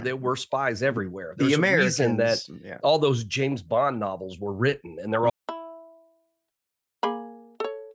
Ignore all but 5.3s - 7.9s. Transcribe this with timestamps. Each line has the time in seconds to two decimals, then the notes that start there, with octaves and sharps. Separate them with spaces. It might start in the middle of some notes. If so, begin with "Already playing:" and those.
5.49 E4
7.03 A#3 G#4 B5
7.60 A4 C#5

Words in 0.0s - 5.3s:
Yeah. There were spies everywhere. the There's a Americans. reason that yeah. all those James Bond novels were written and they're Mm-hmm.